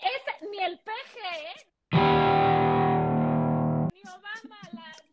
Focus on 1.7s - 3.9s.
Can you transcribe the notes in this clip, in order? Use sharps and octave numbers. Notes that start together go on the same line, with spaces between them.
D#3 G3 G4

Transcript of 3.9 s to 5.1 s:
Ni Obama, la